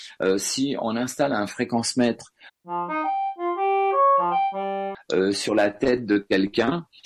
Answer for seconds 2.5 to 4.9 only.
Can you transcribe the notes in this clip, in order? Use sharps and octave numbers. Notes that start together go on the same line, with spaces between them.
F3
D#4
G5
F4
G4
C#5
F3
G5
G3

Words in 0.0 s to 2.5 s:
Euh, si on installe un fréquence-mètre